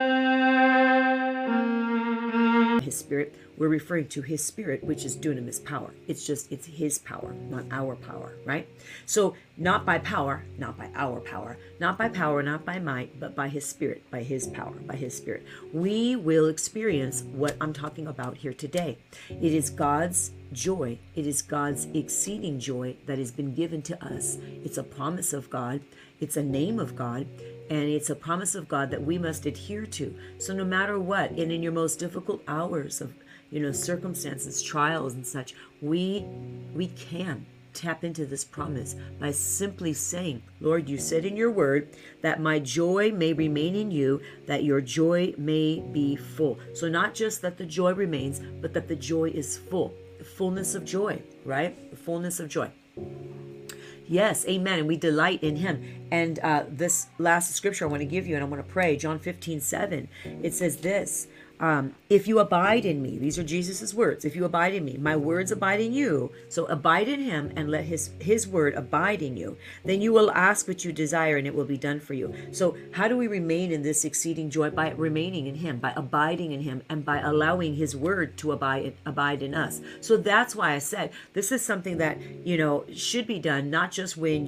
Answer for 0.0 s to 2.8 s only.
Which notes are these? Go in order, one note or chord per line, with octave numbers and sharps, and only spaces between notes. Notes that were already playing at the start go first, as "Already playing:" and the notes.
Already playing: C4
A#3
A#3